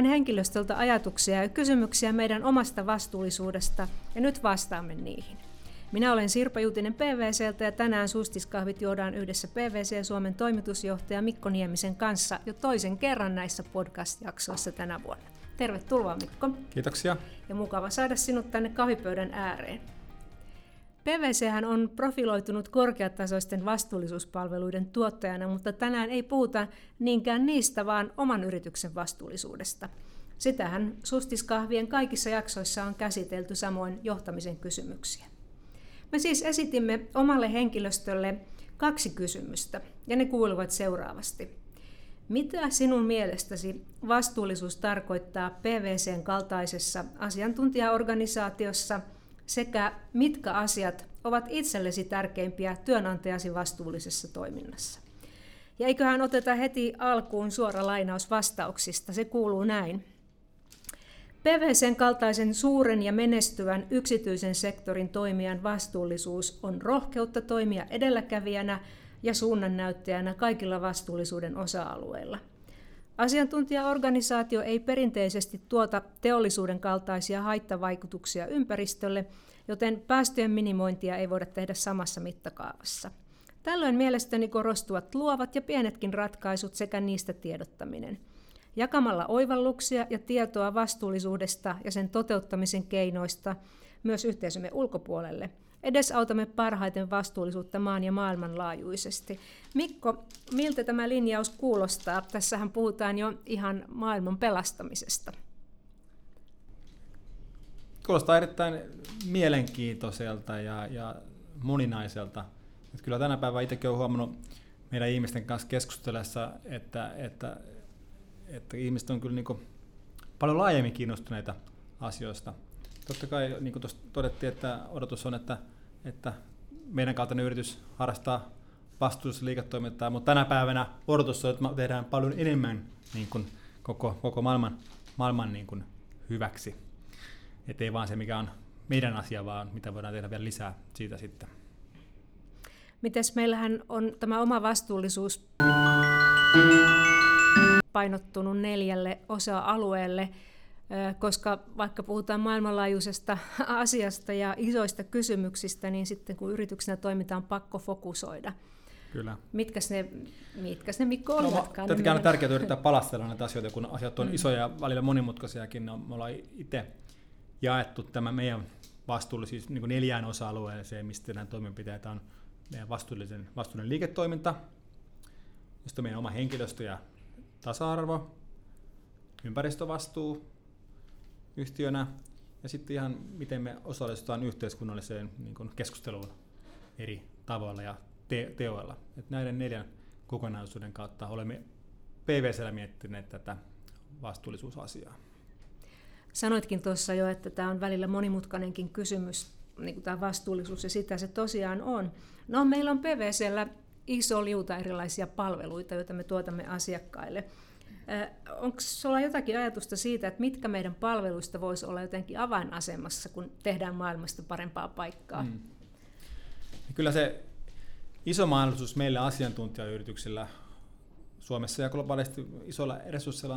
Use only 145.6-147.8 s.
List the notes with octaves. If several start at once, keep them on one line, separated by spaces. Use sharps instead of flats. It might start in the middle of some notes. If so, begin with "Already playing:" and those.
Already playing: D3 F#6
F#7
D6
B6
F#6
F#7
E3 F#6
E7
D6
C#7
F#6
E7
G3 A6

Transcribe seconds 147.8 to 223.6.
painottunut neljälle osa-alueelle koska vaikka puhutaan maailmanlaajuisesta asiasta ja isoista kysymyksistä, niin sitten kun yrityksenä toimitaan, pakko fokusoida. Kyllä. Mitkä ne, mitkä ne Mikko no, olivatkaan? Tätäkään on tärkeää yrittää palastella näitä asioita, kun asiat on mm. isoja ja välillä monimutkaisiakin. No, me ollaan itse jaettu tämä meidän vastuulle siis niin neljään osa-alueeseen, mistä nämä toimenpiteet on meidän vastuullisen, vastuullinen liiketoiminta, josta meidän oma henkilöstö ja tasa-arvo, ympäristövastuu, yhtiönä ja sitten ihan miten me osallistutaan yhteiskunnalliseen niin kuin keskusteluun eri tavoilla ja te- teoilla. Et näiden neljän kokonaisuuden kautta olemme PVCllä miettineet tätä vastuullisuusasiaa. Sanoitkin tuossa jo, että tämä on välillä monimutkainenkin kysymys, niin kuin tämä vastuullisuus, ja sitä se tosiaan on. No, meillä on PVCllä iso liuta erilaisia palveluita, joita me tuotamme asiakkaille. Onko sinulla jotakin ajatusta siitä, että mitkä meidän palveluista voisi olla jotenkin avainasemassa, kun tehdään maailmasta parempaa paikkaa? Mm. Kyllä se iso mahdollisuus meille asiantuntijayrityksillä Suomessa ja globaalisti isolla resursseilla